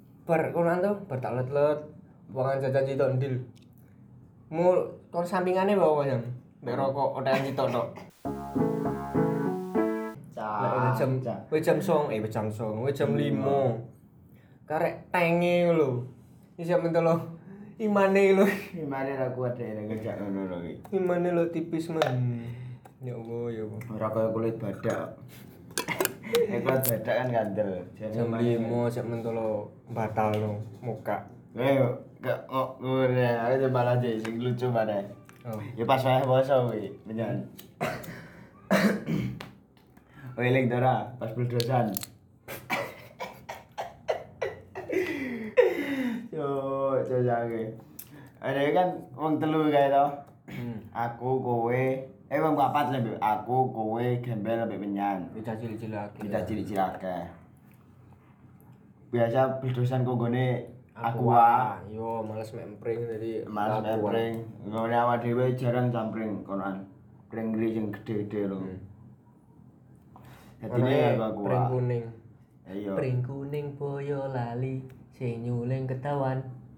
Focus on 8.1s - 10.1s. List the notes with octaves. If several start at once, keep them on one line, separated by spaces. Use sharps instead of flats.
C#2
C#3 E3 A3
C#2
C#3 E3 A3
F#3
A3 E4